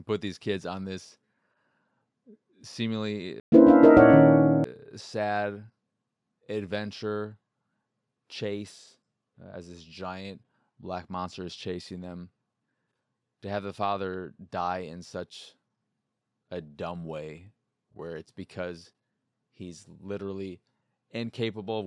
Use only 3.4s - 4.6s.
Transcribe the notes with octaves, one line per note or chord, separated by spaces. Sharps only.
A#3 C#4 D4 E4 B4 C5
D4 E5 F5
D#4 A#4 D#5 E5
A#2 D#4 C#5 D5 E5 F#5
D#3 C#4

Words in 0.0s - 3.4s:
put these kids on this seemingly